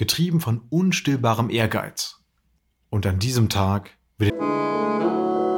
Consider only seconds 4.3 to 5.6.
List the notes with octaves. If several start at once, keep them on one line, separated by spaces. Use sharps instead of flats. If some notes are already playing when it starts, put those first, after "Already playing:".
Already playing: A3 E4 B4
D3 G#3
A3
E3
F#3 E4
B4